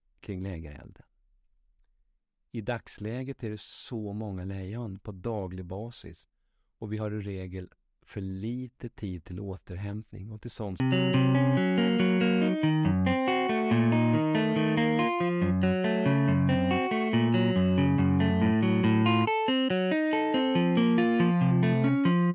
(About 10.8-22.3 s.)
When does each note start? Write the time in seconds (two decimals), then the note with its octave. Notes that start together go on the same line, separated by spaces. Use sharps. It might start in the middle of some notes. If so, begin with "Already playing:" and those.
Already playing: C3
10.92 F#3
11.14 C3
11.35 C#4
11.57 F#3
11.78 A#3
12.00 F#3
12.21 A#3
12.42 D#4
12.63 D#3
12.85 F#2
13.06 C4
13.28 F#4
13.49 A3
13.71 A#2
13.92 D#4
14.13 D#3
14.35 A3
14.56 D#3
14.77 A#3
14.99 F4
15.20 F3
15.42 F#2
15.63 F#3
15.84 A3
16.06 C#3
16.28 F#2
16.49 C4
16.71 F#4
16.91 A3
17.13 A#2
17.34 F#3
17.56 F#2
17.78 C#3
17.98 F#2
18.20 A3
18.42 A2
18.63 F#3
18.84 A2
19.06 F4
19.27 A4
19.48 C4
19.70 F#3
19.91 D#4
20.13 A4
20.34 C4
20.55 F3
20.77 A#3
20.98 F4
21.20 F3
21.41 C3
21.63 A3
21.84 C#4
22.05 F3